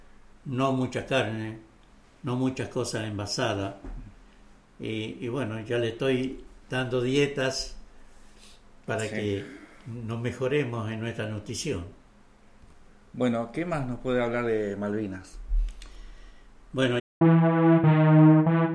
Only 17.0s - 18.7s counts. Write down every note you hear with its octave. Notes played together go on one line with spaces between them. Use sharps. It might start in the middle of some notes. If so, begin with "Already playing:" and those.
E3
D#3
E3